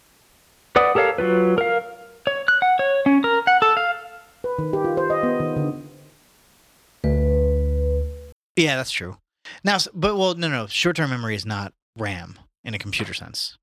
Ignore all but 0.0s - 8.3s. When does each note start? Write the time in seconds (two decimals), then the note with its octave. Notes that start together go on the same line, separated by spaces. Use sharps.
0.76 B4 D5 F#5 D#6
0.95 G4 A4 A#4 C#5 F5
1.18 F#3 F4 B4
1.58 A#4 F5
2.27 C#5
2.48 F#6
2.62 F#5
2.79 C#5
3.06 C#4
3.24 A#4
3.47 F#5
3.62 A4
3.77 F5
4.44 B4
4.59 D#3
4.73 G4
4.84 F4
4.97 C5
5.10 D#5
5.23 B3
5.40 D#3
5.56 D3
7.04 D2 B4